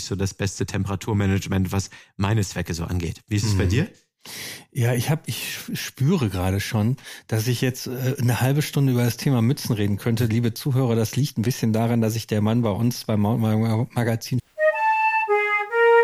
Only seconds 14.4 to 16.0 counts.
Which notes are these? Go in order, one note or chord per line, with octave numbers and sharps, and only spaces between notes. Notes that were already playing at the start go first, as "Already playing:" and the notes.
D#5
A5
G#4
A#4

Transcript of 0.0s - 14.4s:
ich so das beste Temperaturmanagement, was meine Zwecke so angeht. Wie ist es mhm. bei dir? Ja, ich habe, ich spüre gerade schon, dass ich jetzt äh, eine halbe Stunde über das Thema Mützen reden könnte. Liebe Zuhörer, das liegt ein bisschen daran, dass ich der Mann bei uns beim Magazin